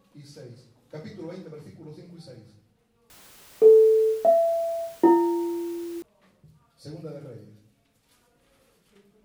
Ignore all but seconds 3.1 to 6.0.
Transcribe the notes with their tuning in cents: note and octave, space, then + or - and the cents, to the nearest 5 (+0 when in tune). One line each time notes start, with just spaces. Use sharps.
A4 +0
E5 +25
F4 -40